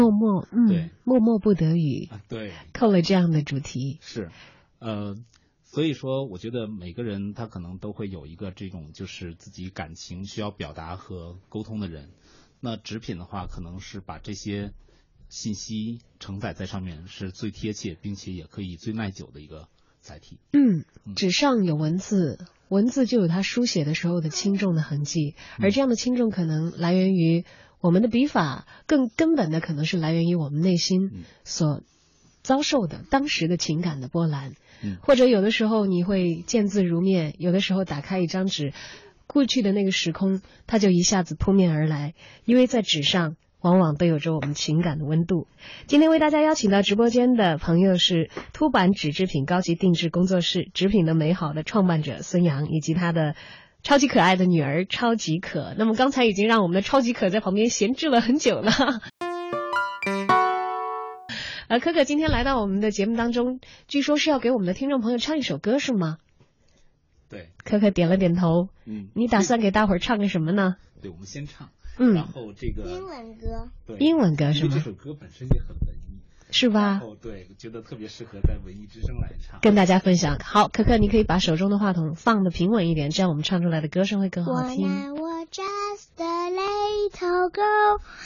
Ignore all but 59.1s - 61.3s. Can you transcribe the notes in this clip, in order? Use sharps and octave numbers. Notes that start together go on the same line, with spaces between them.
F4
D5
B5 F6
G3 D7
F#4 A4 B5 C#6